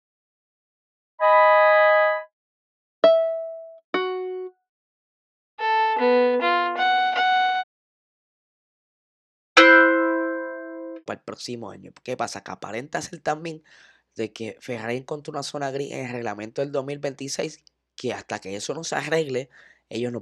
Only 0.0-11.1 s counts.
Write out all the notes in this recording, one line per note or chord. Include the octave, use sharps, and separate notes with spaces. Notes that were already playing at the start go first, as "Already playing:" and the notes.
D#5 G#5 B5
E5
F#4
A4
B3
F4
F#5
F#5
E4 C5 F#6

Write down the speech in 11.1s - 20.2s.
para el próximo año. ¿Qué pasa? Que aparenta ser también de que Ferrari encontró una zona gris en el reglamento del 2026 que hasta que eso no se arregle, ellos nos